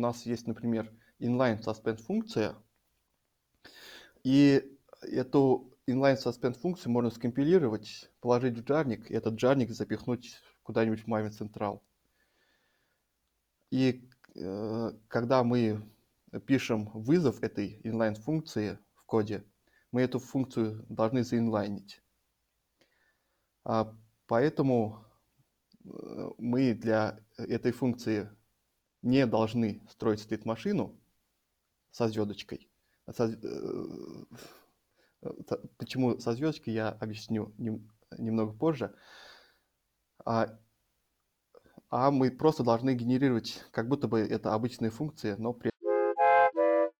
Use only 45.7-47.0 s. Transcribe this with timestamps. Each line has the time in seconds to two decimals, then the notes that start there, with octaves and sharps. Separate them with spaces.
45.81 F4 G#4 C5
46.17 A4 C5 F5 G#5
46.54 E4 B4 D5 F5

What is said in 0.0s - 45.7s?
нас есть, например, inline suspend функция, и эту inline suspend функцию можно скомпилировать, положить в джарник, и этот джарник запихнуть куда-нибудь в Maven Central. И э, когда мы пишем вызов этой inline функции в коде, мы эту функцию должны заинлайнить. А, поэтому э, мы для этой функции не должны строить state-машину со звездочкой. Со, э, почему со звездочкой, я объясню нем, немного позже. А, а мы просто должны генерировать, как будто бы это обычные функции, но при